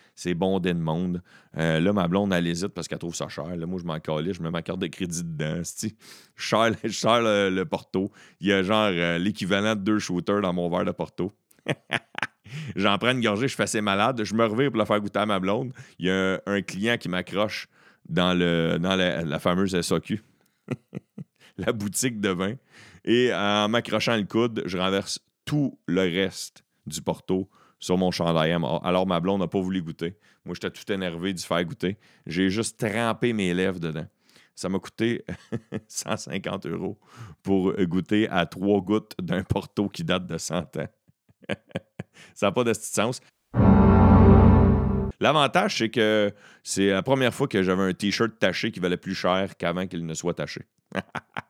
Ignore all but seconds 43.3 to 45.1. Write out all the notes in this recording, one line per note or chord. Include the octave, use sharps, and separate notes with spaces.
F#1 C2 G3 A3